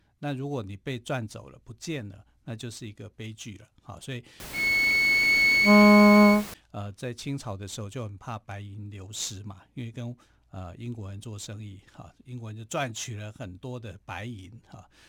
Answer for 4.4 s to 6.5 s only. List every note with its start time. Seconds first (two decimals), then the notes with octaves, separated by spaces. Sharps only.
4.56 C#7
5.64 G#3